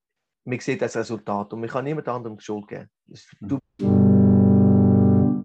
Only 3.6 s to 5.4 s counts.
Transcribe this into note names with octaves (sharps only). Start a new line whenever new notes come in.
G2 B2 D3 G3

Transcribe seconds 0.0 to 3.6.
man sieht das Resultat und man kann niemand anderem die Schuld geben. Du mhm.